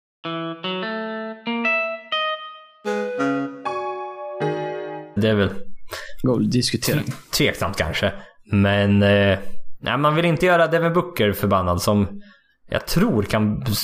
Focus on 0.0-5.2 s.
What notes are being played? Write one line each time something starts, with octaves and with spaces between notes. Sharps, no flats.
E3
F#3
A3
A#3
E5
D#5
G#3 B4
C#3
F#4 D5 G#5 C#6
D#3 G#4